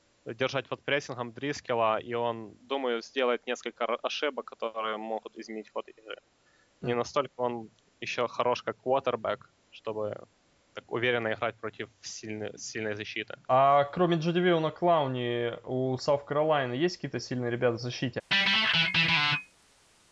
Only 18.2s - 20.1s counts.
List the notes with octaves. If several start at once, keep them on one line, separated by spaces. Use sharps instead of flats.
G3
G3
A3
E3
E3
E3
D3